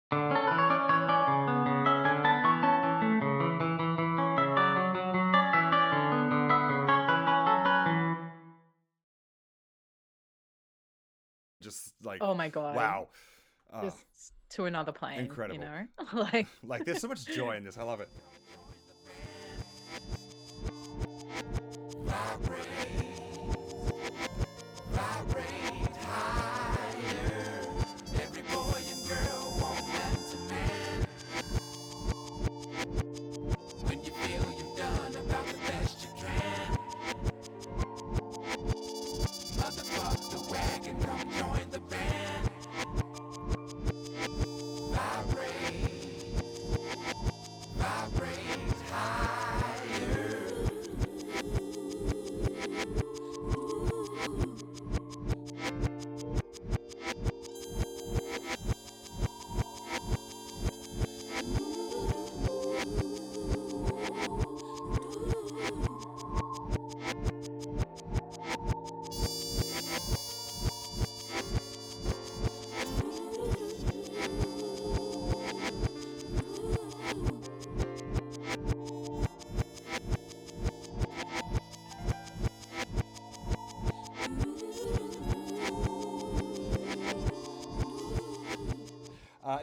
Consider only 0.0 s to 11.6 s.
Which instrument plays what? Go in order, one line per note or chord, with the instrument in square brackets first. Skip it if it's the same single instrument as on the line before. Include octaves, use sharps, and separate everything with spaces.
[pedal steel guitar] D3
C#4 A4
E3 B4
C#5
C#4 D5
E3 C#5
C#4 D5
C#3
B3
C#3
C#4 E5
D3 G#5
B3 A5
E3 C#6
C#4 A5
E3
A3
C#3
E3
E3
E3
E3
C#4
C#3 E5
F#3 D5
F#3
F#3
F#3
C#4 D5
E3 E5
C#4 D5
D3
B3
D3
B3 E5
C#3
C#4 C#5
E3 B4
C#4 B4
F#3 A4
C#4 B4
E3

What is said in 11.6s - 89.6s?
just like, Oh my god. wow. Uh, Just to another plane. incredible. You know? like like there's so much joy in this. I love it. Uh,